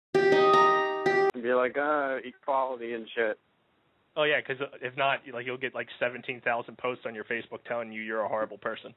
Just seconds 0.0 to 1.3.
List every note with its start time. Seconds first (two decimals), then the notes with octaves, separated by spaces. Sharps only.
0.15 G4
0.32 D#4
0.53 A#5
1.06 G4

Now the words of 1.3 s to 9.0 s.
and be like, uh, equality and shit. Oh yeah, because uh, if not, like you'll get like 17,000 posts on your Facebook telling you you're a horrible person.